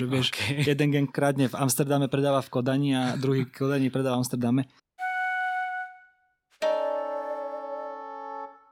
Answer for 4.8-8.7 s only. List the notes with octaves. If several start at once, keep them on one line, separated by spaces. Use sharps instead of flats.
F#5
C#4 D#4 A4 D5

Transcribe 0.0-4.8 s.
Že vieš, Okay. jeden gang kradne v Amsterdame, predáva v Kodani a druhý v Kodani predáva v Amsterdame.